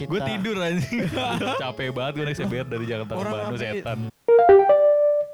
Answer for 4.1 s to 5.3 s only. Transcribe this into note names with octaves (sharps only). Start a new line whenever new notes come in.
A#4
F5
G4
G5
D5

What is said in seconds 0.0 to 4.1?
Gue tidur anjing. Capek banget gue naik CBR dari Jakarta ke Orang Bandung abis, setan.